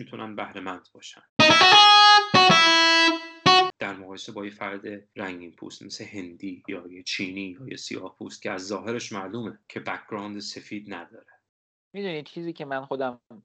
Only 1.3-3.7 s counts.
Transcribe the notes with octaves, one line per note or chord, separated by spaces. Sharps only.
D#4
E4
F#4
G#4
F#4
E4
F#4